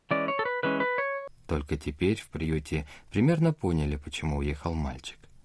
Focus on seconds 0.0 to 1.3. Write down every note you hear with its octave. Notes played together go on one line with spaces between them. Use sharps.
E3 G#3 C#4 D5
C#5
A4
B4
E3 G#3 C#4 B4
B4
C#5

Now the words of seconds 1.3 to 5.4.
Только теперь в приюте примерно поняли, почему уехал мальчик.